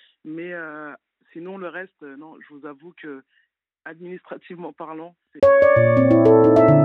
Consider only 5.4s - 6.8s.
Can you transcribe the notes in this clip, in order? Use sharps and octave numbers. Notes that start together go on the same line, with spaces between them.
C#5
D5
A#2
C4
E4
A4
D#4
E5
D3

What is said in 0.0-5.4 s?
Mais euh, sinon, le reste, non, je vous avoue que administrativement parlant,